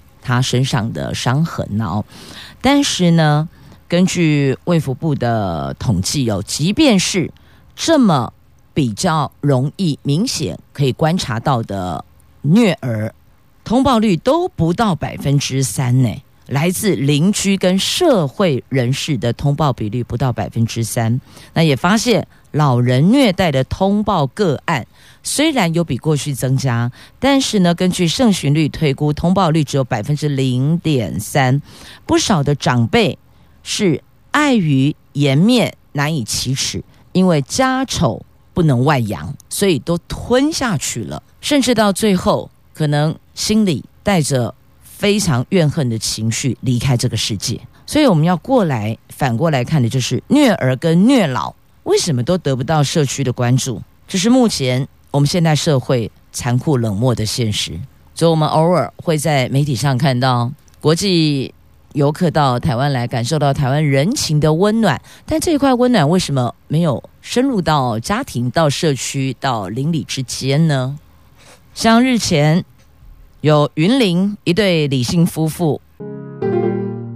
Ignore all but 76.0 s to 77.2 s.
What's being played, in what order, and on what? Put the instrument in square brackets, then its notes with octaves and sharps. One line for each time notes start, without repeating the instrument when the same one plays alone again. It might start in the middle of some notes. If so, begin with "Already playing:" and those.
Already playing: [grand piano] C#3 F3 G#3
A#2 G3 G4
F4
G3 G4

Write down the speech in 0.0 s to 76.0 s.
他身上的伤痕哦。但是呢，根据卫福部的统计哦，即便是这么比较容易、明显可以观察到的虐儿，通报率都不到百分之三呢。来自邻居跟社会人士的通报比率不到百分之三。那也发现老人虐待的通报个案虽然有比过去增加，但是呢，根据盛询率推估，通报率只有百分之零点三。不少的长辈。是碍于颜面难以启齿，因为家丑不能外扬，所以都吞下去了，甚至到最后可能心里带着非常怨恨的情绪离开这个世界。所以我们要过来反过来看的就是虐儿跟虐老为什么都得不到社区的关注？这是目前我们现代社会残酷冷漠的现实。所以我们偶尔会在媒体上看到国际。游客到台湾来，感受到台湾人情的温暖，但这一块温暖为什么没有深入到家庭、到社区、到邻里之间呢？像日前有云林一对李姓夫妇，